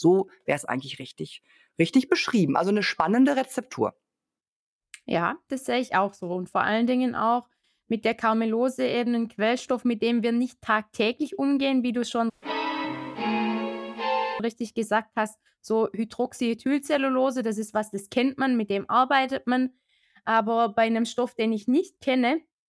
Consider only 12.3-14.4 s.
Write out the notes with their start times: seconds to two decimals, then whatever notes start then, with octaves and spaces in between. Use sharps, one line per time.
12.46 C#4 D#4 A4 E5 B5
12.87 C3
13.18 A3 A#3 F4 G#4 A#4
13.55 C#5
13.96 G#4 A#4 C5 G5 A5 C6